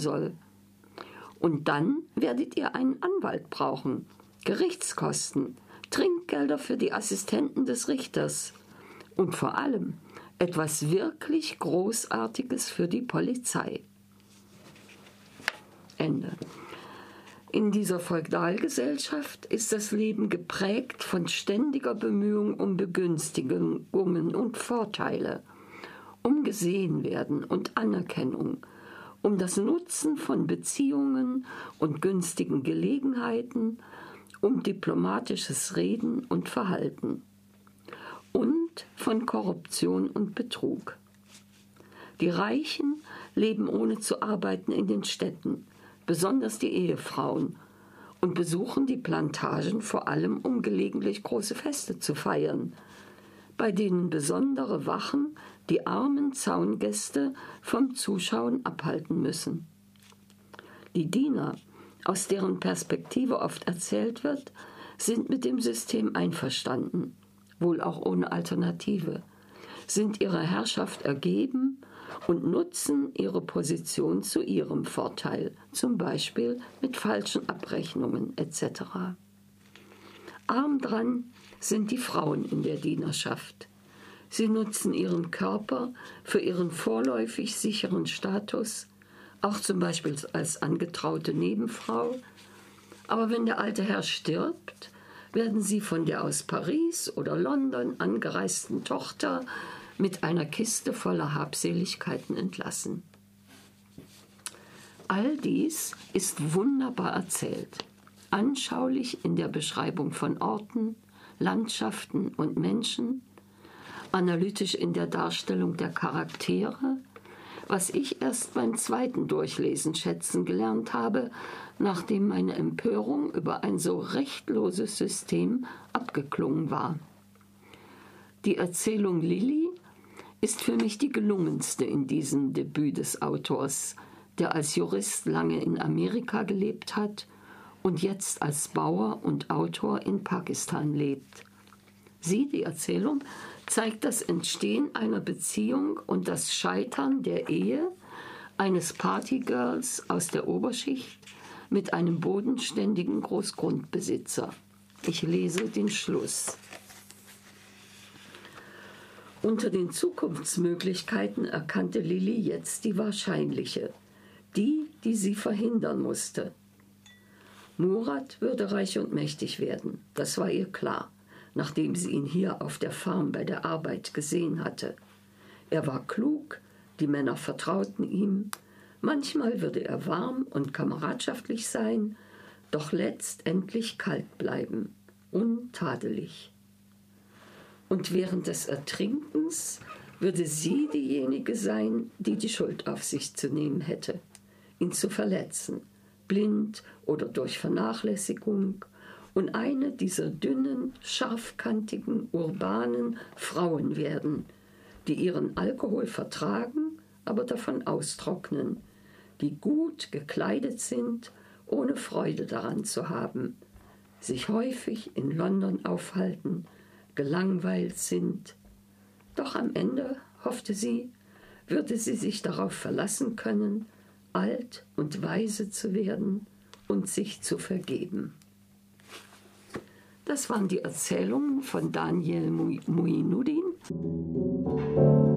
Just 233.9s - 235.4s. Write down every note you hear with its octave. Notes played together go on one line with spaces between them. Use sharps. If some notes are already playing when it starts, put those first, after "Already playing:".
Already playing: E2 C3 F#3
E2
C3 F#3
D2
D3 F#3 A3 C4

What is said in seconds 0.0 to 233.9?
soll. Und dann werdet ihr einen Anwalt brauchen, Gerichtskosten, Trinkgelder für die Assistenten des Richters und vor allem etwas wirklich Großartiges für die Polizei. Ende. In dieser Feudalgesellschaft ist das Leben geprägt von ständiger Bemühung um Begünstigungen und Vorteile, um gesehen werden und Anerkennung, um das Nutzen von Beziehungen und günstigen Gelegenheiten, um diplomatisches Reden und Verhalten und von Korruption und Betrug. Die Reichen leben ohne zu arbeiten in den Städten besonders die Ehefrauen, und besuchen die Plantagen vor allem, um gelegentlich große Feste zu feiern, bei denen besondere Wachen die armen Zaungäste vom Zuschauen abhalten müssen. Die Diener, aus deren Perspektive oft erzählt wird, sind mit dem System einverstanden, wohl auch ohne Alternative, sind ihrer Herrschaft ergeben und nutzen ihre Position zu ihrem Vorteil, zum Beispiel mit falschen Abrechnungen etc. Arm dran sind die Frauen in der Dienerschaft. Sie nutzen ihren Körper für ihren vorläufig sicheren Status, auch zum Beispiel als angetraute Nebenfrau. Aber wenn der alte Herr stirbt, werden sie von der aus Paris oder London angereisten Tochter mit einer Kiste voller Habseligkeiten entlassen. All dies ist wunderbar erzählt, anschaulich in der Beschreibung von Orten, Landschaften und Menschen, analytisch in der Darstellung der Charaktere, was ich erst beim zweiten Durchlesen schätzen gelernt habe, nachdem meine Empörung über ein so rechtloses System abgeklungen war. Die Erzählung Lilly ist für mich die gelungenste in diesem Debüt des Autors, der als Jurist lange in Amerika gelebt hat und jetzt als Bauer und Autor in Pakistan lebt. Sie, die Erzählung, zeigt das Entstehen einer Beziehung und das Scheitern der Ehe eines Partygirls aus der Oberschicht mit einem bodenständigen Großgrundbesitzer. Ich lese den Schluss. Unter den Zukunftsmöglichkeiten erkannte Lilly jetzt die wahrscheinliche, die, die sie verhindern musste. Murat würde reich und mächtig werden, das war ihr klar, nachdem sie ihn hier auf der Farm bei der Arbeit gesehen hatte. Er war klug, die Männer vertrauten ihm, manchmal würde er warm und kameradschaftlich sein, doch letztendlich kalt bleiben, untadelig und während des Ertrinkens würde sie diejenige sein, die die Schuld auf sich zu nehmen hätte, ihn zu verletzen, blind oder durch Vernachlässigung, und eine dieser dünnen, scharfkantigen, urbanen Frauen werden, die ihren Alkohol vertragen, aber davon austrocknen, die gut gekleidet sind, ohne Freude daran zu haben, sich häufig in London aufhalten, gelangweilt sind. Doch am Ende, hoffte sie, würde sie sich darauf verlassen können, alt und weise zu werden und sich zu vergeben. Das waren die Erzählungen von Daniel Muinuddin,